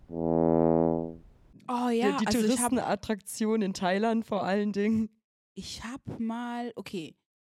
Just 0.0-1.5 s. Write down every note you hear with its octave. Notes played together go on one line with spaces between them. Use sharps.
E2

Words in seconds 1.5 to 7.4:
Oh der ja, die also Touristenattraktion in Thailand vor allen Dingen. ich hab mal, okay,